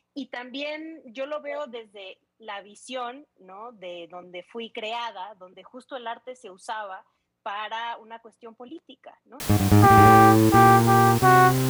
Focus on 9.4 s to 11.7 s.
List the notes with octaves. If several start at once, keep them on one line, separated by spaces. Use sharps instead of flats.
G#2
G2
G#2
A#2 G4
A2
G#2
A2
A#2 G4
G4
C3 F#4